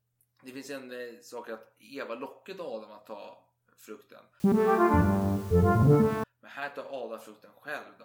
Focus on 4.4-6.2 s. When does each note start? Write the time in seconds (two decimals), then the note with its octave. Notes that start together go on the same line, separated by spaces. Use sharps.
4.44 G3
4.52 A3 A4
4.65 G4
4.78 F4
4.89 D4
4.94 F2
5.01 G2
5.50 F2 A4
5.62 G2 F4
5.75 A2
5.82 C3
5.87 D3 A4
6.00 A3